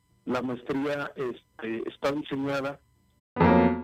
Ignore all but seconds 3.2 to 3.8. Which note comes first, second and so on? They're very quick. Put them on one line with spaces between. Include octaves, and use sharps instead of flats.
B3 F2 A#3 F#3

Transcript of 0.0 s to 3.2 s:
La maestría este, está diseñada